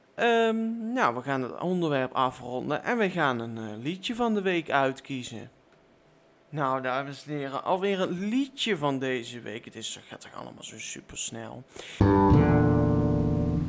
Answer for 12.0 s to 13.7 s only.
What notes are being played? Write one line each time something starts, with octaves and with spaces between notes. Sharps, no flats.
G2
E2 A#2 D3